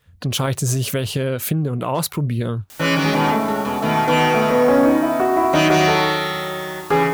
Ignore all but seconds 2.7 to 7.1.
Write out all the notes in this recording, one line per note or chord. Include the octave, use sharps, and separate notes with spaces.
E3 G#3 C#4
D#3 F#3
G#3
B2 D#3
A3
A2 G#3
B2 G#3
B2 D#3 A3
B2 D#3 B3
A3
B3
C#4
D#4
E4
F#4
E4
D#3 F#3 D#4
D#3 F#3 F#4
A4
C#3 E3 G#4